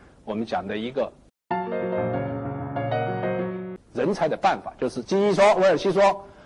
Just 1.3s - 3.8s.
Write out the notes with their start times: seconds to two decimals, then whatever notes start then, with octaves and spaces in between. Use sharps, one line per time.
1.50 F#3 F5 A5
1.66 A#3
1.71 C5 D#5
1.82 F#3
1.92 C5 D#5
1.97 A#1
2.13 C#2 C#5 F5
2.29 C#2
2.45 C#2
2.60 C#2
2.76 A#1 C#5 F5
2.91 A#3 D#5 F#5
3.07 F#3
3.23 F#3 C5 D#5
3.39 F#3